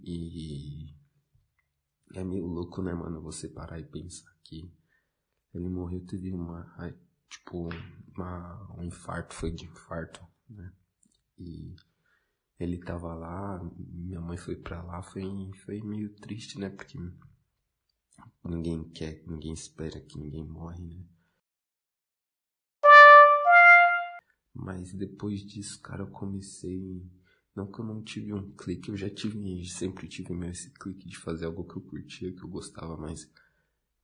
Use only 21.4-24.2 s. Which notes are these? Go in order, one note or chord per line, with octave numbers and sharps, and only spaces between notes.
D5
F5